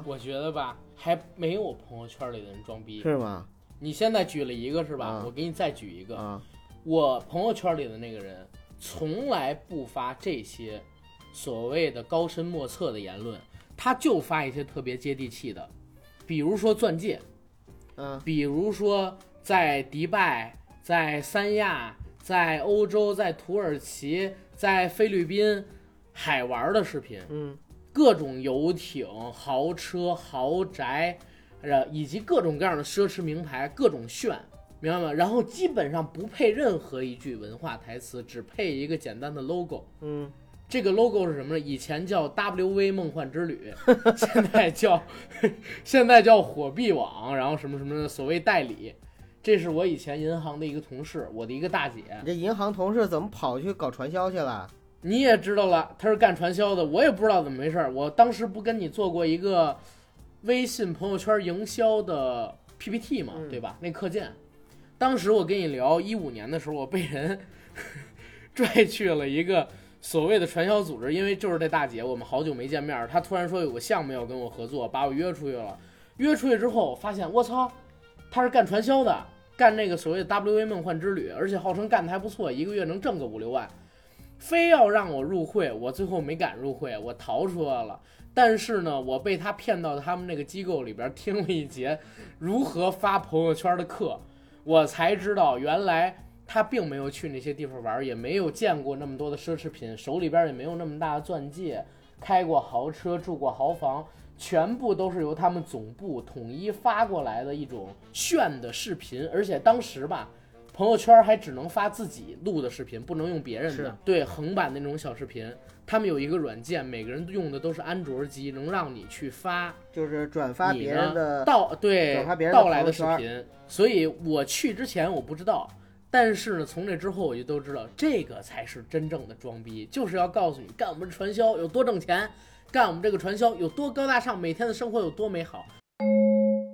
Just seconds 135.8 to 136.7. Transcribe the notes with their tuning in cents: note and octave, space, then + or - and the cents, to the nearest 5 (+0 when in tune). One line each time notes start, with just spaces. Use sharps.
G#3 +35 C#5 -40